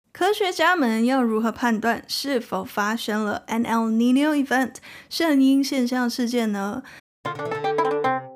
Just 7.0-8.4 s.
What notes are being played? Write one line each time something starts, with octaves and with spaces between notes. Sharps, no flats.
D3 F4
D3 D4
E3
A4
D3
G4
E4
C4
D4
C3 C4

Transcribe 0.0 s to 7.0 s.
科学家们要如何判断是否发生了 an El Niño event 圣婴现象事件呢？